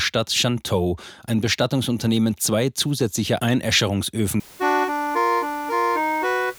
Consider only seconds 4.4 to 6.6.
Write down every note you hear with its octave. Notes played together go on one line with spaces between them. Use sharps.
D4 F#4
D4
F4 A#4
D4
F4 A#4
D#4
F#4 B4